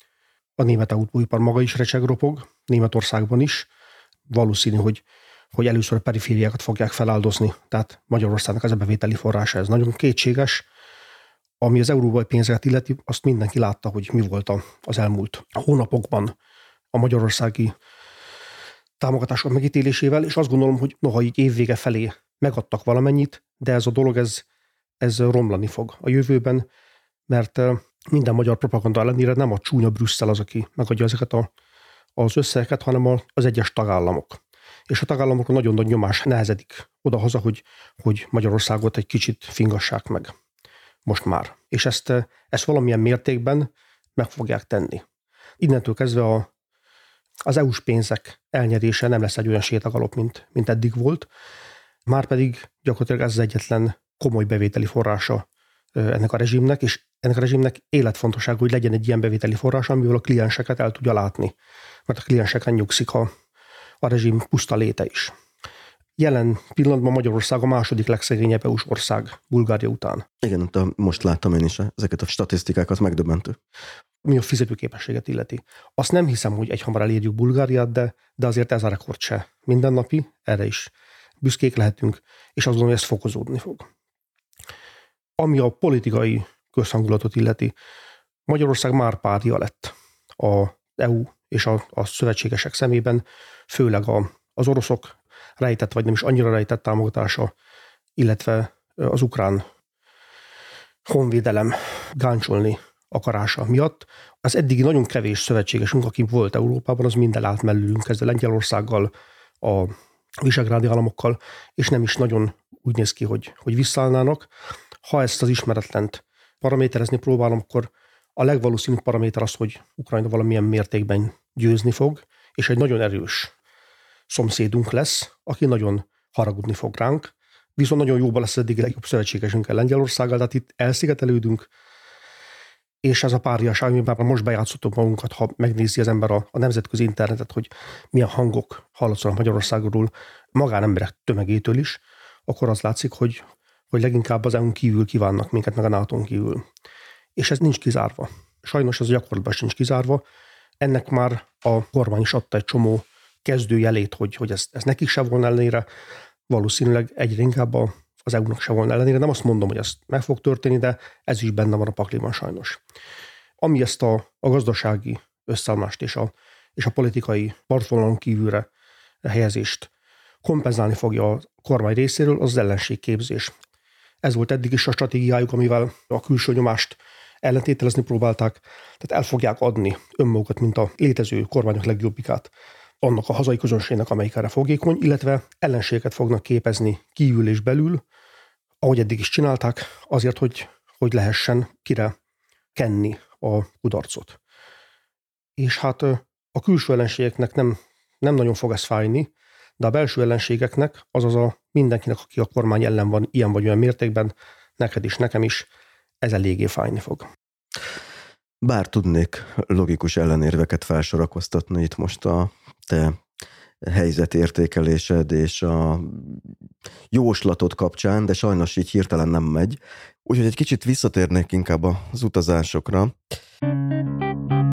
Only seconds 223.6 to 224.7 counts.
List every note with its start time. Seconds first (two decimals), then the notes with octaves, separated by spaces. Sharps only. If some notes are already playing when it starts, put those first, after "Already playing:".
223.62 C#3 D4
223.91 D#4
224.06 C#2
224.21 G4
224.50 C#3 G4